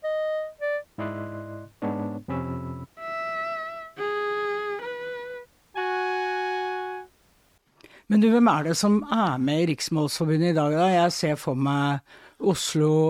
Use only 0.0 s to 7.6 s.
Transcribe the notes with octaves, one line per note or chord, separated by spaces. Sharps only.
D#5
D5
G#2 E4 D5 D#5 C6 F#6
G#2 G#3 B3 D4 C#5
F2 C3 C#4 B5 E6
E5
G#4
B4
F#4 G#5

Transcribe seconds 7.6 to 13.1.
Men du, hvem er det som er med i Riksmålsforbundet i dag, da? Jeg ser for meg Oslo